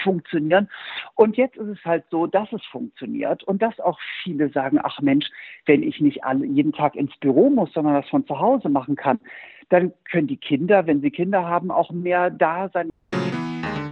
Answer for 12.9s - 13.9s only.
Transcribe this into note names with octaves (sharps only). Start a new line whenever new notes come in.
A#2 C#3 F3 F#3 A3
E3 B3
D#2 G#3
D3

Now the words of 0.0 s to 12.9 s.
funktionieren. Und jetzt ist es halt so, dass es funktioniert und dass auch viele sagen, ach Mensch, wenn ich nicht alle, jeden Tag ins Büro muss, sondern das von zu Hause machen kann, dann können die Kinder, wenn sie Kinder haben, auch mehr da sein.